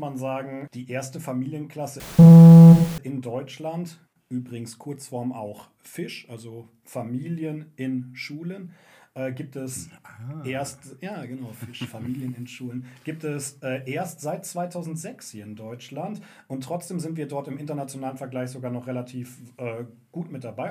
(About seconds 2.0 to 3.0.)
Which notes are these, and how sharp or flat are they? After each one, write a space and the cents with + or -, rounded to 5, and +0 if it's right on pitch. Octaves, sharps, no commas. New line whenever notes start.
E3 +10